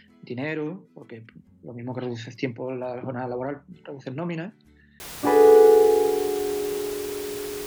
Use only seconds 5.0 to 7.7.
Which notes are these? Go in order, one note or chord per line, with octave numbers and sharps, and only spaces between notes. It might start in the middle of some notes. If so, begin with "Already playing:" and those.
D4 F#4 G#4 A4 B4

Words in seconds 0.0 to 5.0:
dinero, porque lo mismo que reduces tiempo en la jornada laboral, reduces nóminas,